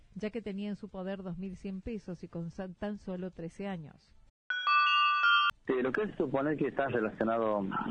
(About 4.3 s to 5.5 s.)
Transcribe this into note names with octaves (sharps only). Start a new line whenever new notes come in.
F#6
D6
F7
F6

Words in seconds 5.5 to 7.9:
Sí, lo que es suponer que está relacionado